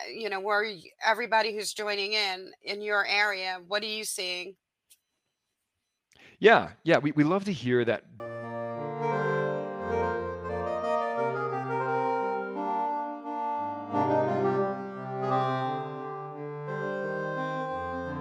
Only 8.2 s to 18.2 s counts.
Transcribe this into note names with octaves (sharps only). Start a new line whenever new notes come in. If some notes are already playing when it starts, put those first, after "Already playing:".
Already playing: A#2 D5
A#3
D3
A#4
G3 C5
A#3
F2 C5
A#4
C5
F2
C5
A#3 D5
D#5
A#3 D#5
D5
C3 A#4
G#4
C3 G4
A#4
C5
C4 A#4
G3
A#3 D4
A#3
A#3 D4
G#2
C3 D4
D#4
G3 F4
G4
G3
C3
G#4
C4 G4
D3
D3
D3
G3 C5
D#3
C4
F2
D3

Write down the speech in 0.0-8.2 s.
you know, where everybody who's joining in in your area, what are you seeing? Yeah, yeah, we, we love to hear that